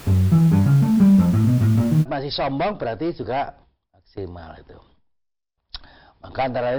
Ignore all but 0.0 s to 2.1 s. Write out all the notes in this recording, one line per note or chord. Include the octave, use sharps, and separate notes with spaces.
F#2
E3
G2
C#3
A3
G3
F2
A2
B2
A2
A#2
D#3